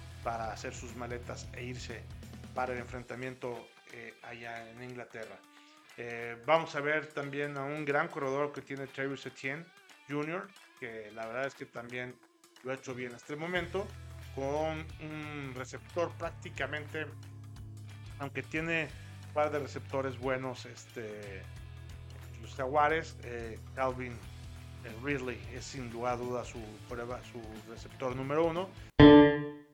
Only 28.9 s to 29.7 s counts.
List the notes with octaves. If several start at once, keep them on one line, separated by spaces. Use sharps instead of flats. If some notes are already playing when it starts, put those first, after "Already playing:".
D3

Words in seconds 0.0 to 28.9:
para hacer sus maletas e irse para el enfrentamiento eh, allá en Inglaterra. vamos a ver también a un gran corredor que tiene Travis Etienne Jr., que la verdad es que también lo ha hecho bien hasta el momento, con un receptor prácticamente, aunque tiene un par de receptores buenos, este, los Jaguares, eh, Calvin eh, Ridley es sin duda duda su prueba, su receptor número uno.